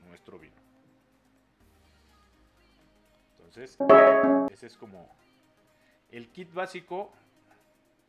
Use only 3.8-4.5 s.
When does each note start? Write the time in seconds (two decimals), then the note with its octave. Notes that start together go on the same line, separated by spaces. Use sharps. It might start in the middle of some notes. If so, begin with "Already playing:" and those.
Already playing: C#4
3.90 G#4 C#5 E5
3.98 D#5
4.07 C#5
4.24 C#4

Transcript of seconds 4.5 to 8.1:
ese es como el kit básico.